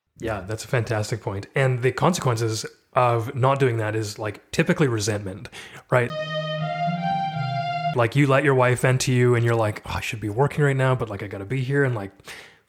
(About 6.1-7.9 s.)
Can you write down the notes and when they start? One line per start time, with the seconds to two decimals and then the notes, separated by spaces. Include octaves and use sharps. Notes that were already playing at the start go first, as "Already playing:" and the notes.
Already playing: D#3 D#5
6.62 D#3 F5
6.87 F3
6.99 G5
7.11 D#3
7.35 C3 F5
7.60 D#3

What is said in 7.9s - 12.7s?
Like you let your wife vent to you and you're like, oh, I should be working right now, but like I got to be here. And like,